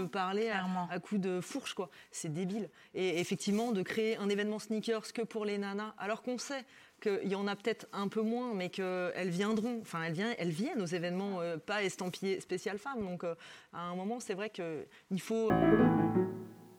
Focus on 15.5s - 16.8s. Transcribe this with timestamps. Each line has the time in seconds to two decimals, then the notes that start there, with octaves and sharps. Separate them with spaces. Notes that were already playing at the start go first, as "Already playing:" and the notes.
Already playing: A1
15.62 E4
15.72 A3
15.79 A2 E3 B3
15.98 E3
16.15 F#3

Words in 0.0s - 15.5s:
parler à coups de fourche. quoi. C'est débile. Et effectivement, de créer un événement sneakers que pour les nanas, alors qu'on sait qu'il y en a peut-être un peu moins, mais qu'elles viendront, enfin elles, viennent, elles viennent aux événements euh, pas estampillés spécial femmes. Donc euh, à un moment, c'est vrai qu'il faut...